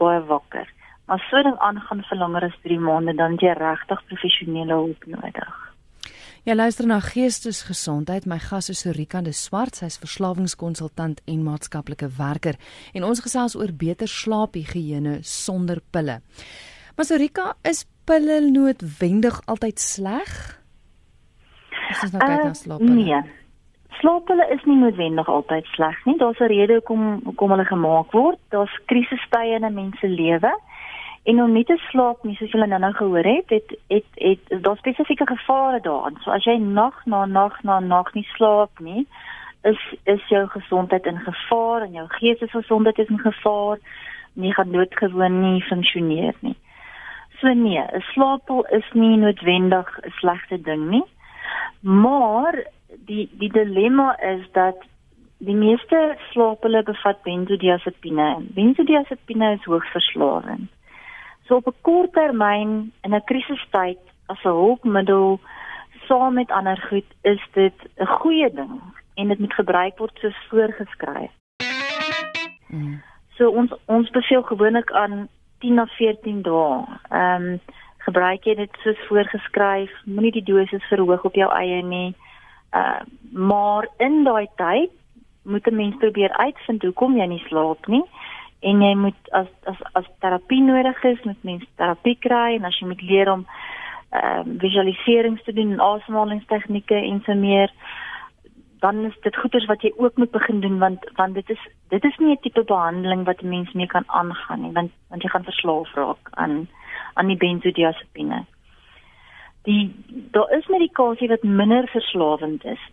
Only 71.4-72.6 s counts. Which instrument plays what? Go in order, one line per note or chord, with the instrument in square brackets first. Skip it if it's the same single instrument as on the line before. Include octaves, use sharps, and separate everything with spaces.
[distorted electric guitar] B3
C4
C#4
[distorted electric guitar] D4 [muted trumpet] D#5
[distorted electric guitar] D#4
E4
E4